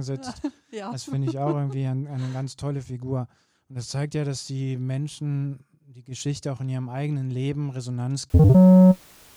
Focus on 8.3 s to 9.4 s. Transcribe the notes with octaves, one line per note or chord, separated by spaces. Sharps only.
F2
D#3
G2
C3
F#3